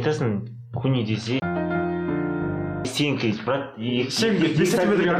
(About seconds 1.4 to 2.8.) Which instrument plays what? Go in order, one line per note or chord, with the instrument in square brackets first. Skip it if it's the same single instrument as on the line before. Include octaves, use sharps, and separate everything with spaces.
[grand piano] F2 [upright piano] F4
[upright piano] D#4
[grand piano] F2 [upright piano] F4
[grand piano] D3
G1